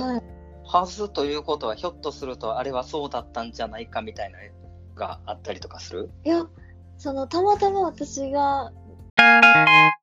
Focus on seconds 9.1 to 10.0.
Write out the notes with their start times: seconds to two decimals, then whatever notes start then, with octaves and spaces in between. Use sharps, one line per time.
9.19 A#3 F5 G#5
9.42 F5 G#5
9.55 D#3
9.67 G#5 C6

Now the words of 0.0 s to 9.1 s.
はい。はずということは、ひょっとすると、あれはそうだったんじゃないかみたいながあったりとかする？いや、その、たまたま私が